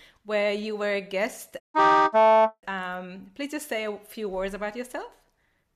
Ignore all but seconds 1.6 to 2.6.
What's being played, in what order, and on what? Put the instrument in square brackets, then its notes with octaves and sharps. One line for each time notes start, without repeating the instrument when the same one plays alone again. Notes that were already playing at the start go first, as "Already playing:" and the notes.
[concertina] D#4 G4
A3